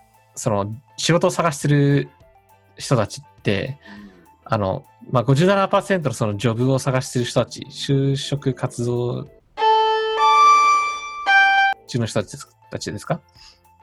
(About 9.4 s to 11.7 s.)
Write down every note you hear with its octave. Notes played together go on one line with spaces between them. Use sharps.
A4
D6
G5